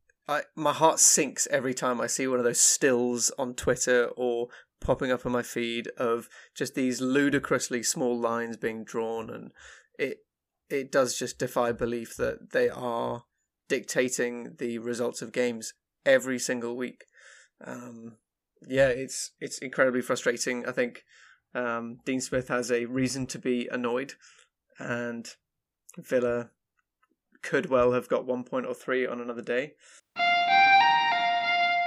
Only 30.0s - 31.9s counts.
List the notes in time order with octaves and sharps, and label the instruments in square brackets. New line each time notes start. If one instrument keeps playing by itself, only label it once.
[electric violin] F5
G5
A#5
F5
F5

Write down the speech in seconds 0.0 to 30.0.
I, my heart sinks every time I see one of those stills on Twitter or popping up on my feed of just these ludicrously small lines being drawn, and it it does just defy belief that they are dictating the results of games every single week. Um, yeah, it's it's incredibly frustrating. I think um, Dean Smith has a reason to be annoyed, and Villa could well have got one point or three on another day.